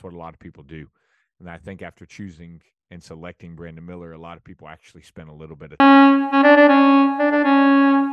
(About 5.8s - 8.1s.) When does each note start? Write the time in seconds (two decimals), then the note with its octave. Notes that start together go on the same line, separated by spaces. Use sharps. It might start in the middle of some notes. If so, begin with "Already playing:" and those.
Already playing: C#4
6.31 C#4
6.43 D4
6.56 D4
6.69 C#4
7.19 D4
7.31 D4
7.44 C#4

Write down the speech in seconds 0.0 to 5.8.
what a lot of people do. And I think after choosing and selecting Brandon Miller, a lot of people actually spent a little bit of